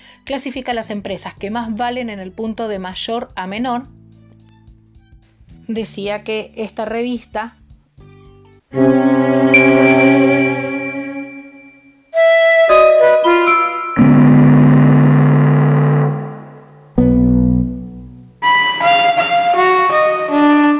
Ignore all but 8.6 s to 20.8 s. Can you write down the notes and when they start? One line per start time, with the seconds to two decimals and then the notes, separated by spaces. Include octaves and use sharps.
8.75 C3 C#4
9.54 D7
12.14 E5
12.69 F#4 D5 D#5 D#6
13.00 B4
13.24 F4 B5 G7
13.47 E6 D7
13.99 D3 G#3 B3 C#4
16.98 B1 B3
18.43 B5
18.83 F5
19.18 F5
19.56 F#4
19.92 D#5
20.30 D4